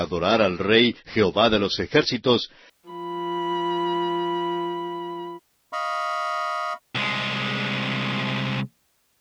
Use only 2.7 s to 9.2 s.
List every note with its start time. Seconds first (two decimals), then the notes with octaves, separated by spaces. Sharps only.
2.89 F3 B5
5.73 D#5 F5 B5 C#6
6.95 C2 G#3